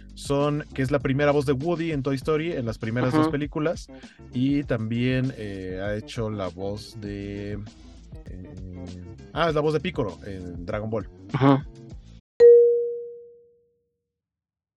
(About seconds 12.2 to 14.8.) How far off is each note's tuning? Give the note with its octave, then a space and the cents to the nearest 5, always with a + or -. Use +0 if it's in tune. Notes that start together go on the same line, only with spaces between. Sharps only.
A#4 +30